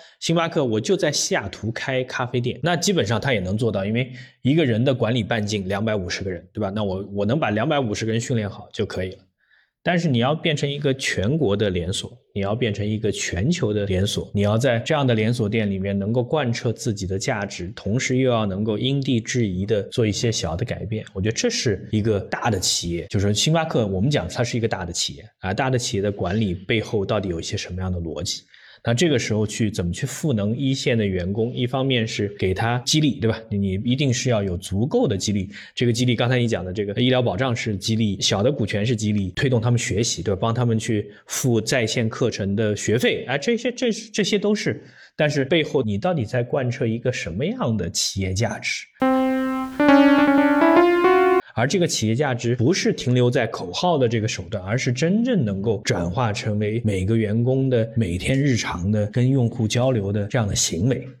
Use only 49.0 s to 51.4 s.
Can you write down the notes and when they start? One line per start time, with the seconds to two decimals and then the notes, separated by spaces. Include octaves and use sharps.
49.02 C4
49.80 D4
49.88 C#4
50.18 D4
50.27 C#4
50.38 D4
50.61 E4
50.76 F4
51.04 F#4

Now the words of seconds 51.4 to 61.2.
而这个企业价值不是停留在口号的这个手段，而是真正能够转化成为每个员工的每天日常的跟用户交流的这样的行为。